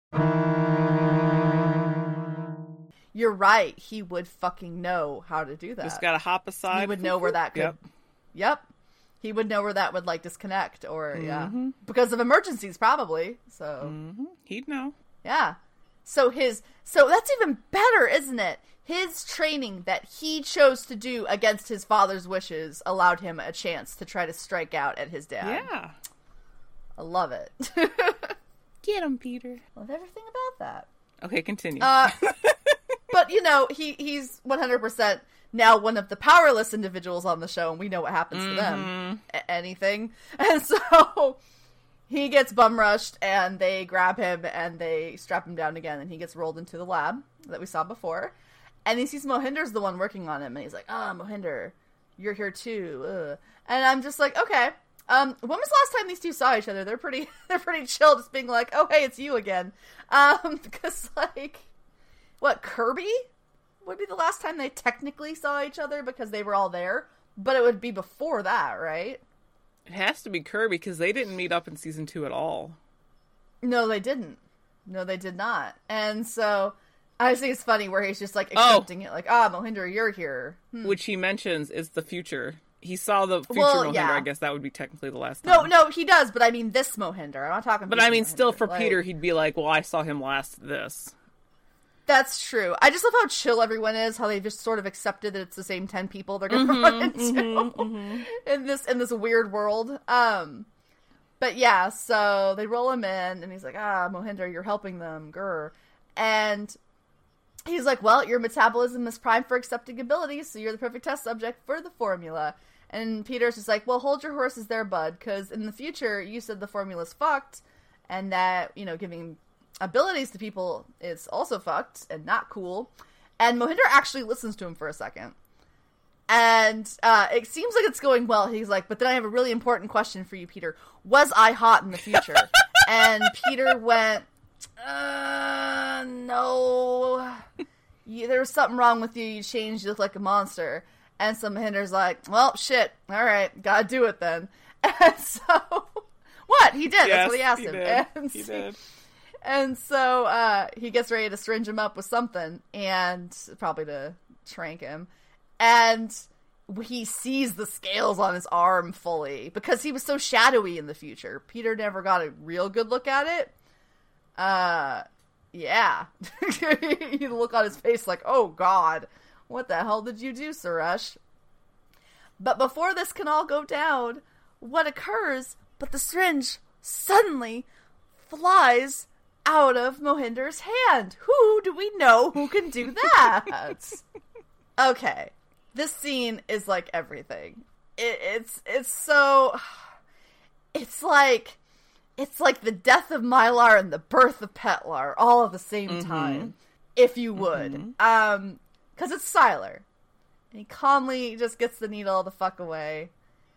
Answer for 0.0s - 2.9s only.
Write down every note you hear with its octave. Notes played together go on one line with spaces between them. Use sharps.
D#3 E3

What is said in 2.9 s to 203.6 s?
you're right. He would fucking know how to do that. Just gotta hop aside. he would know where that could, Yep. yep. He would know where that would like disconnect or, yeah. Mm-hmm. Because of emergencies, probably. So, He'd know. yeah. So his, so that's even better, isn't it? His training that he chose to do against his father's wishes allowed him a chance to try to strike out at his dad. Yeah. I love it. Get him, Peter. love everything about that. Okay, continue. Uh, but you know, he he's one hundred percent now one of the powerless individuals on the show, and we know what happens to them. A- anything, and so he gets bum rushed, and they grab him and they strap him down again, and he gets rolled into the lab that we saw before, and he sees Mohinder's the one working on him, and he's like, "Ah, Mohinder, you're here too," Ugh. and I'm just like, okay. Um, when was the last time these two saw each other? They're pretty, they're pretty chill, just being like, "Oh, hey, it's you again." Um, because like, what Kirby would be the last time they technically saw each other because they were all there, but it would be before that, right? it has to be Kirby because they didn't meet up in season two at all. No, they didn't. No, they did not. And so I just think it's funny where he's just like Oh. accepting it, like, "Ah, Mohinder, you're here." Hmm. Which he mentions is the future. He saw the future Well, Mohinder. yeah. I guess that would be technically the last time. No, no, he does, but I mean this Mohinder. I'm not talking. But I mean, still for Like, Peter, he'd be like, "Well, I saw him last this." That's true. I just love how chill everyone is. How they just sort of accepted that it's the same ten people they're going to Mm-hmm, run into in this in this weird world. Um, but yeah, so they roll him in, and he's like, "Ah, Mohinder, you're helping them, grr." And he's like, "Well, your metabolism is primed for accepting abilities, so you're the perfect test subject for the formula." And Peter's just like, "Well, hold your horses there, bud, because in the future, you said the formula's fucked, and that you know giving abilities to people is also fucked and not cool." And Mohinder actually listens to him for a second. And uh, it seems like it's going well. He's like, but then I have a really important question for you, Peter. Was I hot in the future? and Peter went, uh, no. You, there was something wrong with you. You changed. You look like a monster. And some Hinder's like, well, shit. All right, gotta do it then. And so, what he did? That's what he asked him. Did. And He did. And so uh, he gets ready to syringe him up with something, and probably to trank him. And he sees the scales on his arm fully because he was so shadowy in the future. Peter never got a real good look at it. Uh, yeah. you look on his face like, oh god, what the hell did you do, Suresh? But before this can all go down, what occurs? But the syringe suddenly flies out of Mohinder's hand. Who do we know who can do that? okay, this scene is like everything. It, it's it's so it's like it's like the death of Mylar and the birth of Petlar all at the same time, if you would. Um, because it's Sylar, and he calmly just gets the needle the fuck away,